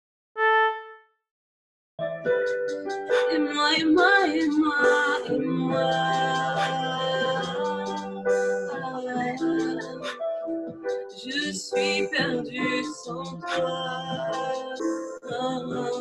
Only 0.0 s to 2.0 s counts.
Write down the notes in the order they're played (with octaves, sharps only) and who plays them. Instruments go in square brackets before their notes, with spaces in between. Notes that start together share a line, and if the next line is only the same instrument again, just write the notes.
[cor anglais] A4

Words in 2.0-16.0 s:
Et moi, et moi, et moi, et moi. Je suis perdu sans toi.